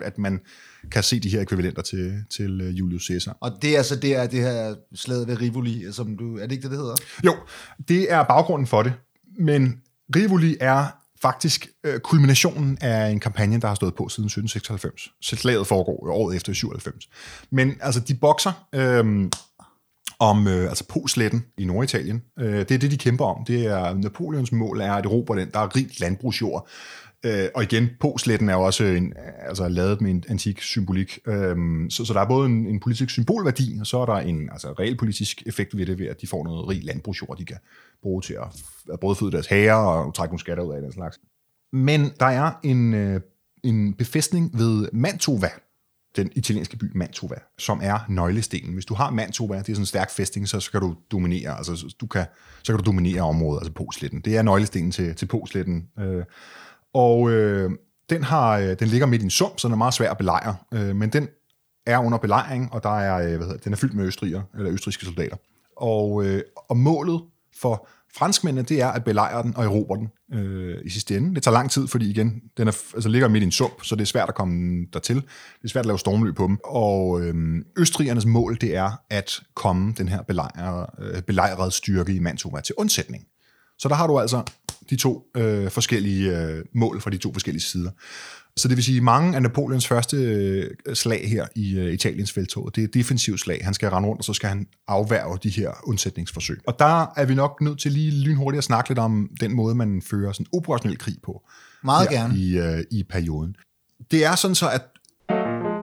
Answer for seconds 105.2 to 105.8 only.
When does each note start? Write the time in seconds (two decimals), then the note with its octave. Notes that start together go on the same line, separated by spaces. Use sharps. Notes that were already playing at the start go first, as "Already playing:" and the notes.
105.29 F#3 A3 D#5 F5
105.45 A#2
105.61 F3 G#3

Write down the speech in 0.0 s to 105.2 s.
at man kan se de her ekvivalenter til, til øh, Julius Caesar. Og det er så det, er det her slaget ved Rivoli, som du, er det ikke det, det hedder? Jo, det er baggrunden for det, men Rivoli er faktisk øh, kulminationen af en kampagne, der har stået på siden 1796. Så slaget foregår året efter 97. Men altså, de bokser øh, om øh, altså Posletten i Norditalien. Øh, det er det, de kæmper om. Det er Napoleons mål er at erobre den. Der er rigt landbrugsjord. Øh, og igen, Posletten er jo også en, altså, lavet med en antik symbolik. Øh, så, så der er både en, en politisk symbolværdi, og så er der en altså, reel politisk effekt ved det, ved at de får noget rig landbrugsjord, de kan bruge til at, at både føde deres hager og trække nogle skatter ud af den slags. Men der er en, øh, en befæstning ved Mantova, den italienske by Mantova, som er nøglestenen. Hvis du har Mantova, det er sådan en stærk fæstning, så, så kan du dominere, altså du kan, så kan du dominere området, altså Posletten. Det er nøglestenen til, til Posletten. Øh, og øh, den, har, øh, den ligger midt i en sump, så den er meget svær at belejre. Øh, men den er under belejring, og der er, øh, hvad hedder, den er fyldt med østrigere, eller østriske soldater. Og, øh, og målet for franskmændene, det er at belejre den og erobre den øh, i sidste ende. Det tager lang tid, fordi igen, den er, altså, ligger midt i en sump, så det er svært at komme dertil. Det er svært at lave stormløb på dem. Og øh, østrigernes mål, det er at komme den her belejrede, øh, belejrede styrke i Mantua til undsætning. Så der har du altså de to øh, forskellige øh, mål fra de to forskellige sider. Så det vil sige, mange af Napoleons første øh, slag her i øh, Italiens feltog, det er defensivt slag. Han skal rende rundt, og så skal han afværge de her undsætningsforsøg. Og der er vi nok nødt til lige lynhurtigt at snakke lidt om den måde, man fører sådan operationel krig på. Meget gerne. I, øh, I perioden. Det er sådan så, at